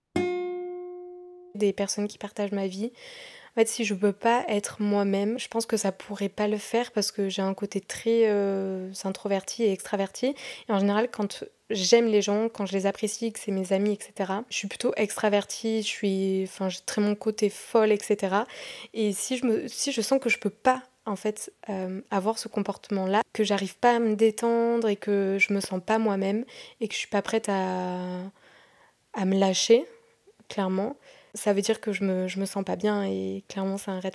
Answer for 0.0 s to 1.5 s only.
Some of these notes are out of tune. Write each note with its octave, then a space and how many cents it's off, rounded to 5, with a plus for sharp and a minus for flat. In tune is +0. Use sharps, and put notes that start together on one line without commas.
F4 +40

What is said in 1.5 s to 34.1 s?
des personnes qui partagent ma vie. En fait, si je peux pas être moi-même, je pense que ça pourrait pas le faire parce que j'ai un côté très euh, introverti et extraverti. Et en général, quand j'aime les gens, quand je les apprécie, que c'est mes amis, etc. Je suis plutôt extravertie, je suis, j'ai très mon côté folle, etc. Et si je sens que je peux pas en fait euh, avoir ce comportement là que j'arrive pas à me détendre et que je me sens pas moi-même et que je suis pas prête à, me lâcher clairement ça veut dire que je me, me sens pas bien et clairement c'est un red